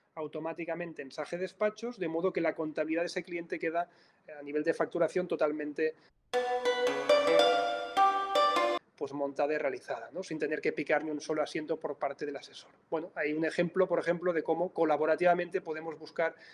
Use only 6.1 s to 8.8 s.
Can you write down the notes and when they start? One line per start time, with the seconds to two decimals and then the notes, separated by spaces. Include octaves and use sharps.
6.33 B3
6.65 B4
6.87 C#3
7.09 D5
7.27 E3
7.39 F5
7.97 G4
8.35 D5
8.56 F4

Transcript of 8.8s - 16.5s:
pues, montada y realizada, ¿no? sin tener que picar ni un solo asiento por parte del asesor. Bueno, hay un ejemplo, por ejemplo, de cómo colaborativamente podemos buscar